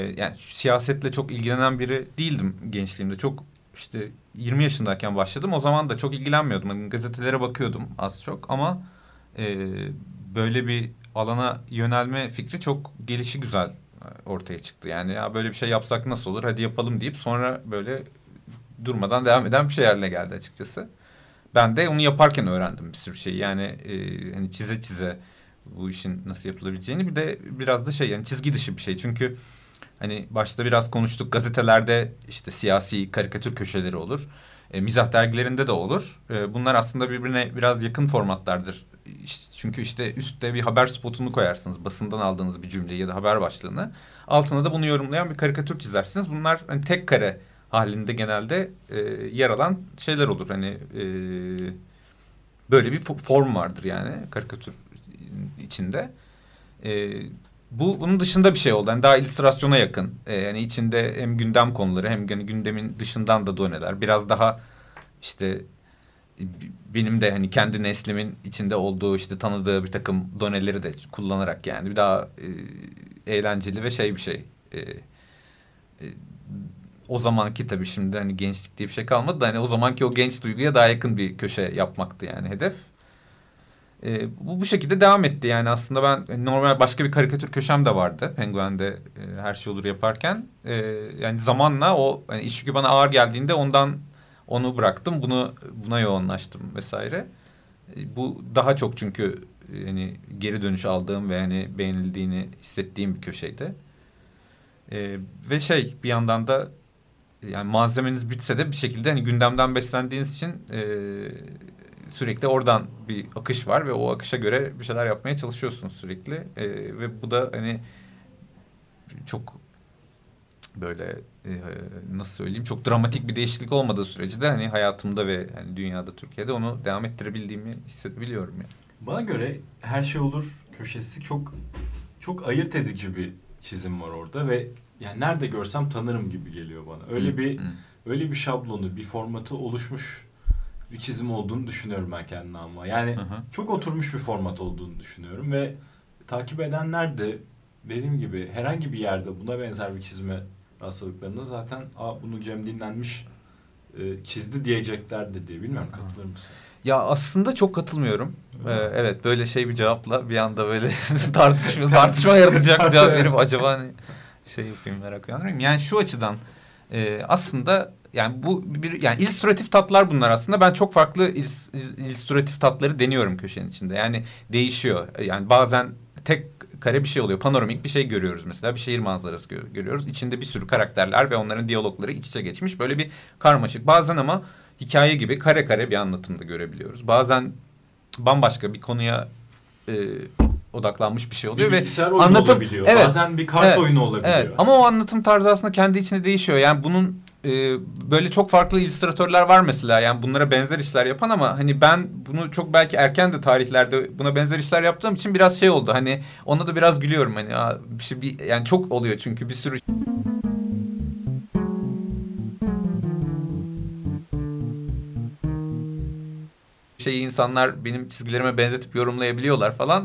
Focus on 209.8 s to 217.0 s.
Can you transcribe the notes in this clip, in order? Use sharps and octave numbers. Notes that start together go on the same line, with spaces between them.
A1 A3 B3
C#4
A#3 C4
G#2
A3 B3
A1 G#3 A#3
G#2
D2
C3
D2 F#3 G#3
C3
B1
A2
A3
B1 F#3 G#3
F3 G3
A2
D#3 F3
G1 D3 E3
F#2 D3
G1
F#2 D3
B1 D3
A#2
B1
A#2
C2 D#3
A#2
C2